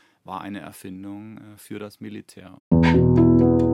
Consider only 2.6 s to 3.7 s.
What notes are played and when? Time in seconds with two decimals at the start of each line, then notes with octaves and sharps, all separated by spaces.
2.71 E2
2.94 B2
3.17 E4
3.41 B3